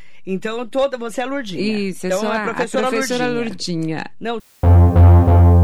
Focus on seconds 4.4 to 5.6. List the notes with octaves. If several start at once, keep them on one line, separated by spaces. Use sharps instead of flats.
F2
F2
F2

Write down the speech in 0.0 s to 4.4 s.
Então, toda, você é Lurdinha. Isso, então, eu sou é a, a professora, professora Lurdinha. Lurdinha. Não,